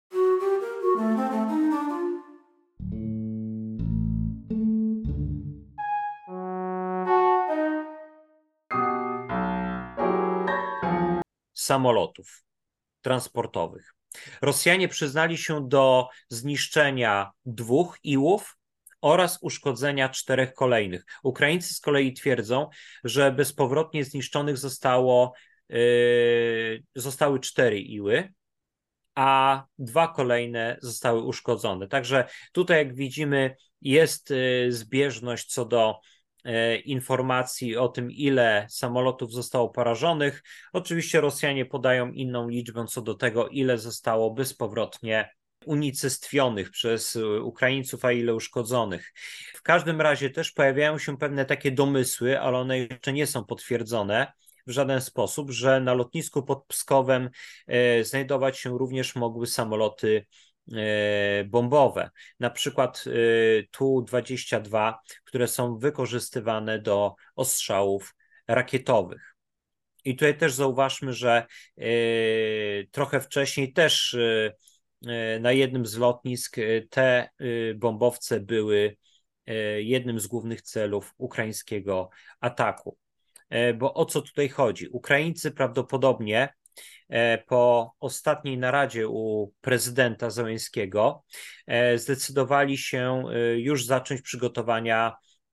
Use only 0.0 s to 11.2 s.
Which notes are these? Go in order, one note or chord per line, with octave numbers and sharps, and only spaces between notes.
F#4
G4
A#4
F#4
A3
C4
A3
D#4
D4
F4
D1
A2
A1
A3
C#2 G2 D3
G#5
F#3
F#4 A5
D#4 D#5
B2 G4 F#5 D#6 C7
B1
F#3 E4 G4 G#4 A#4 C#5
C#5 A5 B5 G6 G#6 A#6
B1 E2 F3 G#5 C#7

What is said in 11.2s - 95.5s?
samolotów transportowych. Rosjanie przyznali się do zniszczenia dwóch iłów oraz uszkodzenia czterech kolejnych. Ukraińcy z kolei twierdzą, że bezpowrotnie zniszczonych zostało, yy, zostały cztery iły, a dwa kolejne zostały uszkodzone. Także tutaj, jak widzimy, jest yy, zbieżność co do informacji o tym, ile samolotów zostało porażonych. Oczywiście Rosjanie podają inną liczbę co do tego, ile zostało bezpowrotnie unicestwionych przez Ukraińców, a ile uszkodzonych. W każdym razie też pojawiają się pewne takie domysły, ale one jeszcze nie są potwierdzone w żaden sposób, że na lotnisku pod Pskowem e, znajdować się również mogły samoloty E, bombowe, na przykład e, Tu-22, które są wykorzystywane do ostrzałów rakietowych. I tutaj też zauważmy, że e, trochę wcześniej też na jednym z lotnisk te bombowce były jednym z głównych celów ukraińskiego ataku. Bo o co tutaj chodzi? Ukraińcy prawdopodobnie E, po ostatniej naradzie u prezydenta Załęskiego e, zdecydowali się e, już zacząć przygotowania